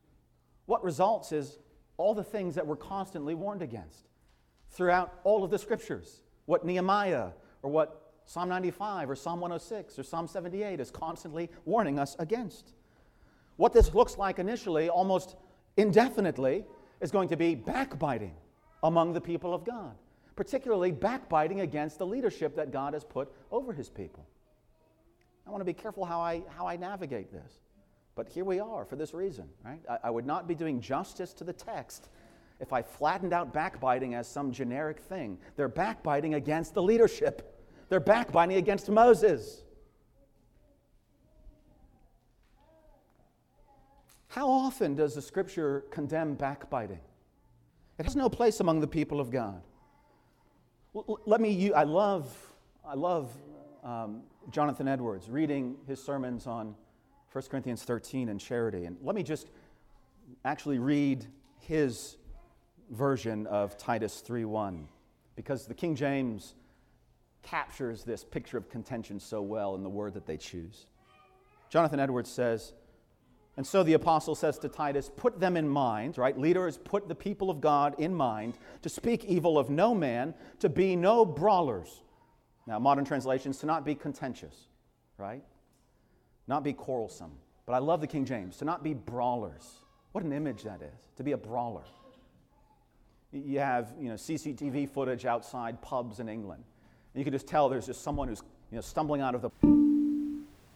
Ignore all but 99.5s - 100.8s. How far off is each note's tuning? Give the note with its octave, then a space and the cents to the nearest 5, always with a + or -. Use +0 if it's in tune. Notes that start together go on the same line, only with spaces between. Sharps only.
A#3 -5 D4 +0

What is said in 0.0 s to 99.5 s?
What results is all the things that we're constantly warned against throughout all of the scriptures. What Nehemiah or what Psalm 95 or Psalm 106 or Psalm 78 is constantly warning us against. What this looks like initially, almost indefinitely, is going to be backbiting among the people of God, particularly backbiting against the leadership that God has put over his people. I want to be careful how I, how I navigate this. But here we are for this reason, right? I, I would not be doing justice to the text if I flattened out backbiting as some generic thing. They're backbiting against the leadership, they're backbiting against Moses. How often does the scripture condemn backbiting? It has no place among the people of God. Let me, I love, I love um, Jonathan Edwards reading his sermons on 1 Corinthians 13 and charity. And let me just actually read his version of Titus 3:1 because the King James captures this picture of contention so well in the word that they choose. Jonathan Edwards says, and so the apostle says to Titus, put them in mind, right? Leaders put the people of God in mind to speak evil of no man, to be no brawlers. Now, modern translations, to not be contentious, right? Not be quarrelsome. But I love the King James, to not be brawlers. What an image that is, to be a brawler. You have you know, CCTV footage outside pubs in England. And you can just tell there's just someone who's you know, stumbling out of the